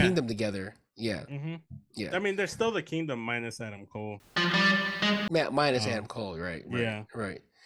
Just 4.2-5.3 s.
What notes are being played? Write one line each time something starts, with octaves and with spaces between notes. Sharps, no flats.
F3
G3
G#3